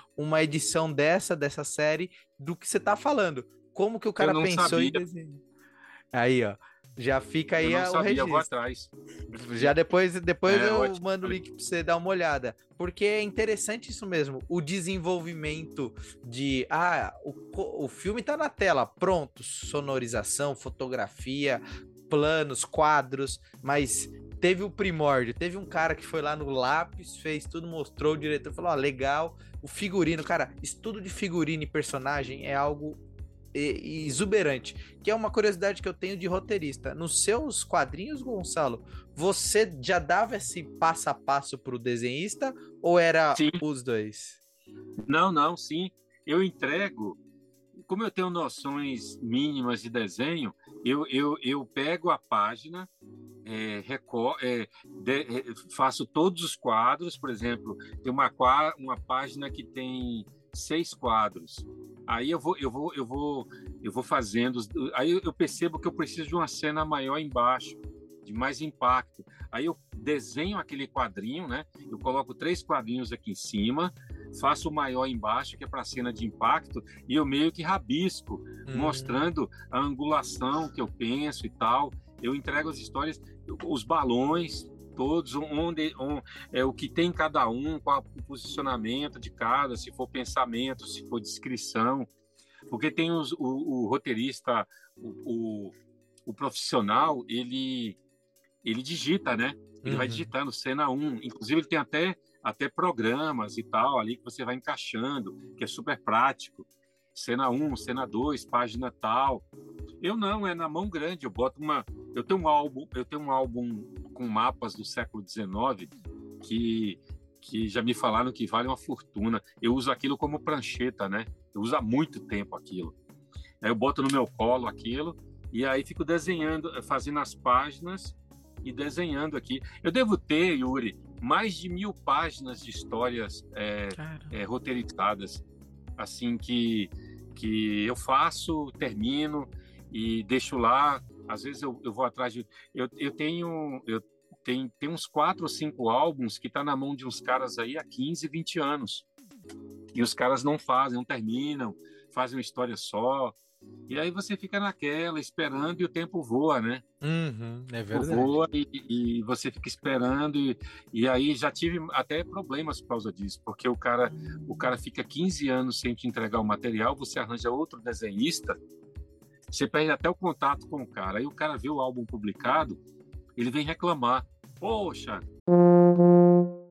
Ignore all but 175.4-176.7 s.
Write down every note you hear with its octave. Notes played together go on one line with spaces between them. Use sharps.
F3
F3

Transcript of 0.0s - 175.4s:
uma edição dessa, dessa série, do que você está falando como que o cara pensou sabia. em desenhar. Aí, ó. Já fica aí eu não o sabia, registro. Eu vou atrás. Já depois, depois é, eu ótimo. mando o link para você dar uma olhada. Porque é interessante isso mesmo. O desenvolvimento de. Ah, o, o filme tá na tela, pronto. Sonorização, fotografia, planos, quadros, mas teve o primórdio. Teve um cara que foi lá no lápis, fez tudo, mostrou, o diretor falou: Ó, legal. O figurino, cara, estudo de figurino e personagem é algo exuberante, que é uma curiosidade que eu tenho de roteirista. Nos seus quadrinhos, Gonçalo, você já dava esse passo a passo para o desenhista ou era sim. os dois? Não, não, sim. Eu entrego. Como eu tenho noções mínimas de desenho, eu, eu, eu pego a página, é, recor é, de, é, faço todos os quadros, por exemplo, tem uma, uma página que tem seis quadros. Aí eu vou, eu vou, eu vou, eu vou fazendo. Aí eu percebo que eu preciso de uma cena maior embaixo, de mais impacto. Aí eu desenho aquele quadrinho, né? Eu coloco três quadrinhos aqui em cima, faço o maior embaixo, que é para a cena de impacto, e eu meio que rabisco, hum. mostrando a angulação que eu penso e tal. Eu entrego as histórias, os balões, todos, onde, onde é o que tem cada um, qual o posicionamento de cada, se for pensamento, se for descrição, porque tem os, o, o, roteirista, o, o, o, profissional, ele ele digita, né? Ele uhum. vai digitando cena 1, inclusive ele tem até até programas e tal ali que você vai encaixando, que é super prático. Cena 1, cena 2, página tal. Eu não, é na mão grande. Eu boto uma. Eu tenho um álbum, eu tenho um álbum com mapas do século XIX que que já me falaram que vale uma fortuna. Eu uso aquilo como prancheta, né? Eu uso há muito tempo aquilo. Aí eu boto no meu colo aquilo e aí fico desenhando, fazendo as páginas e desenhando aqui. Eu devo ter, Yuri, mais de mil páginas de histórias é, é, roteirizadas, assim que que eu faço, termino e deixo lá. Às vezes eu, eu vou atrás de. Eu, eu tenho. Eu, tem, tem uns quatro ou cinco álbuns que tá na mão de uns caras aí há 15, 20 anos. E os caras não fazem, não terminam, fazem uma história só. E aí você fica naquela, esperando e o tempo voa, né? Uhum, é verdade. Voa e, e, você fica esperando. E, e aí já tive até problemas por causa disso, porque o cara, o cara fica 15 anos sem te entregar o material, você arranja outro desenhista, você perde até o contato com o cara. Aí o cara vê o álbum publicado, ele vem reclamar. Poxa,